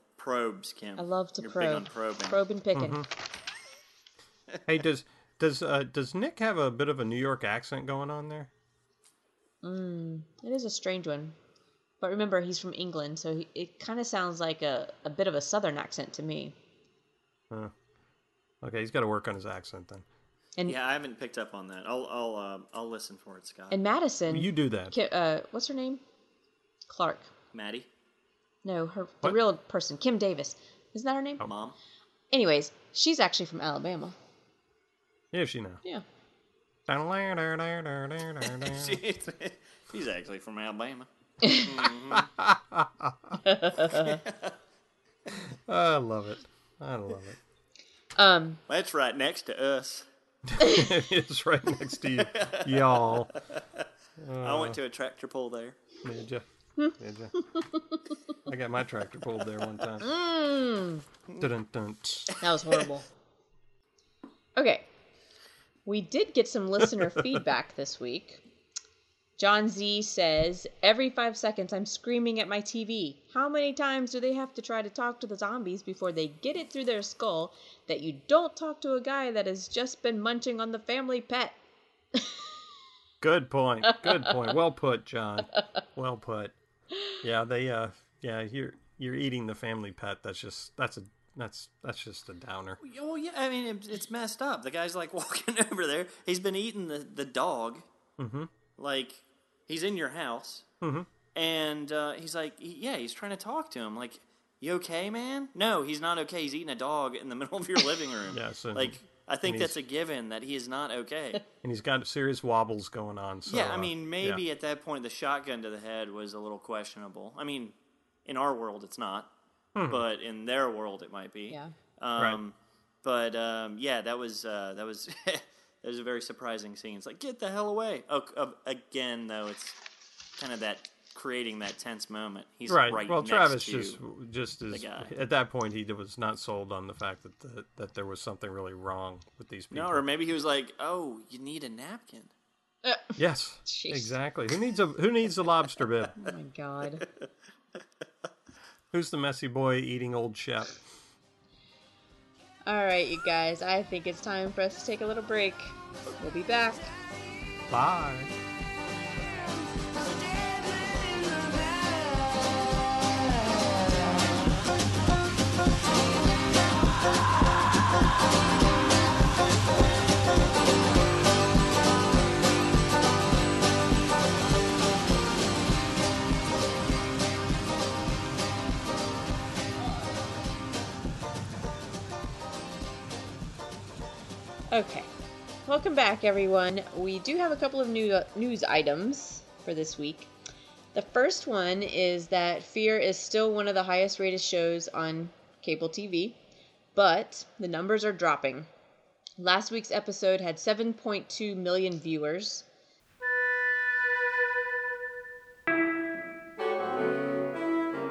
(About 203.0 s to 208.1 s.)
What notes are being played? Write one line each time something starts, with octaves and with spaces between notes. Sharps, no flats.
B4 A6
E4
G#3 F#4 G4 A4 C#5
A2 F#3 C4 F#4
C#3 F#3 A3 B3 C#4
E4
C#3 G3 A#3 C4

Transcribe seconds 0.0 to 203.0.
probes, Kim. I love to You're probe. Big on probing. Probe and picking. Mm-hmm. Hey, does does uh, does Nick have a bit of a New York accent going on there? It is a strange one. But remember, he's from England, so he, it kind of sounds like a, a bit of a southern accent to me. Okay, he's got to work on his accent then. And Yeah, I haven't picked up on that. I'll I'll uh, I'll listen for it, Scot. and Madison, You do that. Uh, what's her name? Clark. Maddie, No, her the What? real person, Kim Davis. Isn't that her name? mom. Anyways, she's actually from Alabama. Yeah, she know. Yeah. She's, she's actually from Alabama. I love it. I love it. Um, That's right next to us. it's right next to you, y'all. I went to a tractor pull there. Did ya? Did ya? I got my tractor pulled there one time. Mm. Dun, dun. that was horrible. Okay. We did get some listener feedback this week. John Z says, Every five seconds I'm screaming at my TV. How many times do they have to try to talk to the zombies before they get it through their skull that you don't talk to a guy that has just been munching on the family pet? Good point. Good point. Well put, John. Well put. Yeah, they. Uh, yeah, you're you're eating the family pet. That's just that's a that's that's just a downer. Oh yeah, I mean it, it's messed up. The guy's like walking over there. He's been eating the the dog. Mm-hmm. Like he's in your house, mm-hmm. and uh, he's like, he- yeah, he's trying to talk to him. Like, you okay, man? No, he's not okay. He's eating a dog in the middle of your living room. Yeah, so- like I think that's a given that he is not okay. and he's got serious wobbles going on. So, yeah, I uh, mean, maybe yeah. at that point the shotgun to the head was a little questionable. I mean, in our world it's not, but in their world it might be. Yeah. Um, But um, yeah, that was uh, that was that was a very surprising scene. It's like get the hell away. Oh, again though, it's kind of that creating that tense moment. He's right. right. well, next Travis to, just just as guy. at that point he was not sold on the fact that the, that there was something really wrong with these people. no, or maybe he was like, "Oh, you need a napkin." Uh, yes, Jeez. exactly. Who needs a who needs a lobster bib? Oh my god. Who's the messy boy eating old chef? All right, you guys. I think it's time for us to take a little break. We'll be back. Bye. Okay. Welcome back, everyone. We do have a couple of new news items for this week. The first one is that Fear is still one of the highest rated shows on cable TV, but the numbers are dropping. Last week's episode had 7.2 million viewers,